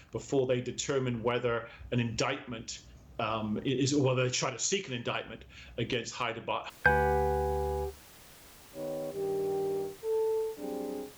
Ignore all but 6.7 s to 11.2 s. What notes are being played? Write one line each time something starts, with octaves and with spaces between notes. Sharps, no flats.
D2 G4 B4 F#5 G#5 G6
D#3 B3 D#4 G4 C#5
G2 D#3 G4
A4
F#3 G3 C4 D4 G#4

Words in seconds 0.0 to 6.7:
before they determine whether an indictment um, is, or whether they try to seek an indictment against Hunter